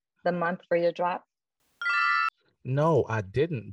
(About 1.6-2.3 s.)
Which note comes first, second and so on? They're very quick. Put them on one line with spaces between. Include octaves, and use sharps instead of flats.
F6 B6 D6 A6 E6